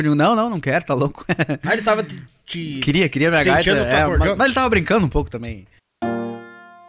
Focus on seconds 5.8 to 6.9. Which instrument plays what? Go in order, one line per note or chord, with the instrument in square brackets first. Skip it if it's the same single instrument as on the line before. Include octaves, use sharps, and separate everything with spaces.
[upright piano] A#2 G3 A#3 F4